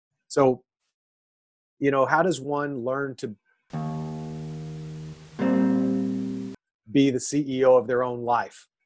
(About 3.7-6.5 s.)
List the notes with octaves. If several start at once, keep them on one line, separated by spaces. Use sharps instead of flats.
D#2
A#2 G3 C4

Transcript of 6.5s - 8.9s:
be the ceo of their own life